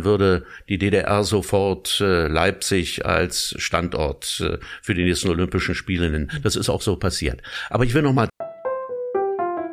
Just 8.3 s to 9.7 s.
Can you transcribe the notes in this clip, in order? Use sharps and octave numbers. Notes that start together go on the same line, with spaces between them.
E5
C5
B4
G4
F4
E4